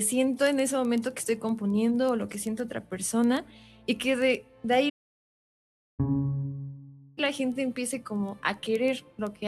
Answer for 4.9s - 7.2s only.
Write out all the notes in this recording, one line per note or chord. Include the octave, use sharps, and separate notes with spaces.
C#3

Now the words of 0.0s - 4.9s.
siento en ese momento que estoy componiendo o lo que siento otra persona y que de, ahí